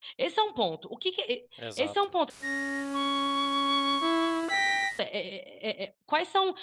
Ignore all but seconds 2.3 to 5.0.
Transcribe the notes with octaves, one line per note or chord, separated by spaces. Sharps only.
C#4 A#6
C#6
E4
G5 A#6 B6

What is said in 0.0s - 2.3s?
Esse é um ponto. O que, que esse é um ponto.